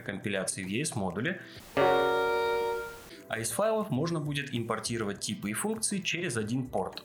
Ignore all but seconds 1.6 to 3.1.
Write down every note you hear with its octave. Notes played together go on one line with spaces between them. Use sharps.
C#3 F#4 A#4 D5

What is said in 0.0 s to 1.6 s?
компиляции в ES-модуле,